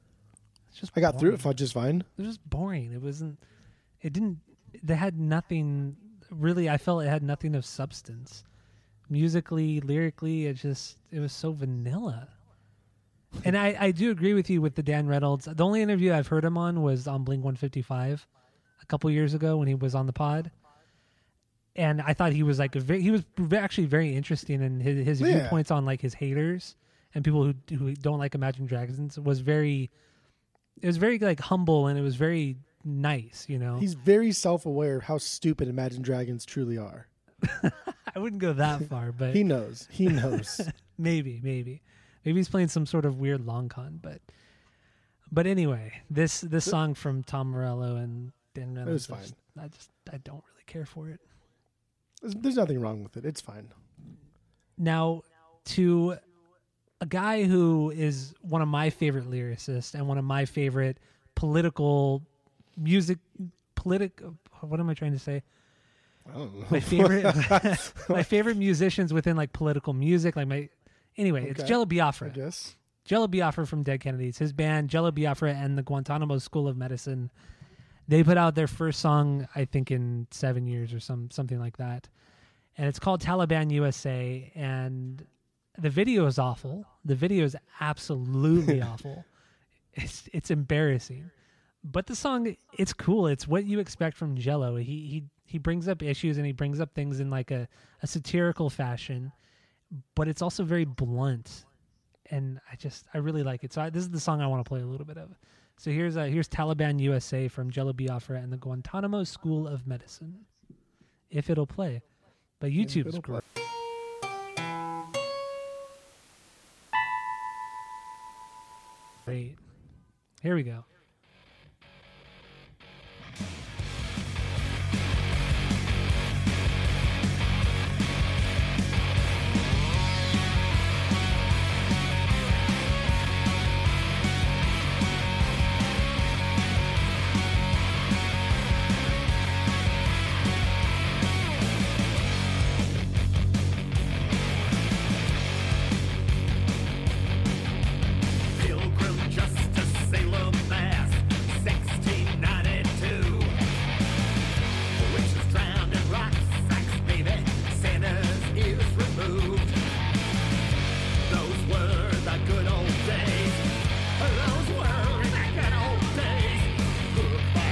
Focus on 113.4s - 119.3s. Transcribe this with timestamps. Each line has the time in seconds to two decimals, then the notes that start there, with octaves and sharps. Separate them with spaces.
113.56 A#4
114.22 G4
114.57 E3
115.14 C#5
116.93 A5 B5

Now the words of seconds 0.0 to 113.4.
Just I got through it just fine. It was just boring. It wasn't it didn't they had nothing really I felt it had nothing of substance. Musically, lyrically, it just it was so vanilla. And I, I do agree with you with the Dan Reynolds. The only interview I've heard him on was on Blink 155 a couple years ago when he was on the pod. And I thought he was like a very, he was actually very interesting and his, his Yeah. viewpoints on like his haters and people who who don't like Imagine Dragons was very it was very like humble and it was very nice, you know. He's very self aware of how stupid Imagine Dragons truly are. I wouldn't go that far, but He knows. He knows. maybe, maybe, maybe he's playing some sort of weird long con. But, but anyway, this this song from Tom Morello and Dan Reynolds, was I fine. I just I don't really care for it. There's, there's nothing wrong with it. It's fine. Now, to a guy who is one of my favorite lyricists and one of my favorite political music, politic. What am I trying to say? I don't know. my favorite my favorite musicians within like political music like my anyway it's Okay. jello I biafra guess. jello biafra from dead kennedys his band jello biafra and the guantanamo school of medicine they put out their first song i think in seven years or some something like that and it's called taliban usa and the video is awful. The video is absolutely awful. It's it's embarrassing. But the song it's cool. It's what you expect from jello. He he he brings up issues and he brings up things in like a, a satirical fashion but it's also very blunt. And i just i really like it. So I, this is the song i want to play a little bit of. So here's uh, here's Taliban USA from Jello Biafra and the Guantanamo School of Medicine. If it'll play, but YouTube's it'll play.